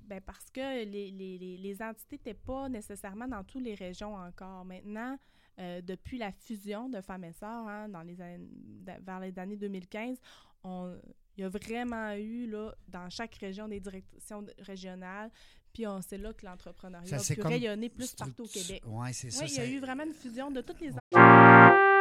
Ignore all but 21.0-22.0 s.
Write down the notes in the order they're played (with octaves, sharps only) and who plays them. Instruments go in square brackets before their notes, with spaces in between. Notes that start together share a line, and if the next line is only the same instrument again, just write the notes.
[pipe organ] A#2 F3 A#3 C#4 G4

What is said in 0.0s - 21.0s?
Ben parce que les, les, les, les entités n'étaient pas nécessairement dans toutes les régions encore. Maintenant, euh, depuis la fusion de Femmes et Sœurs, hein, dans les années- vers les années 2015, on, il y a vraiment eu là, dans chaque région des directions régionales. Puis on c'est là que l'entrepreneuriat a pu rayonner plus partout au Québec. Ouais, c'est ça. Oui, il y a eu vraiment une fusion de toutes les Ouais.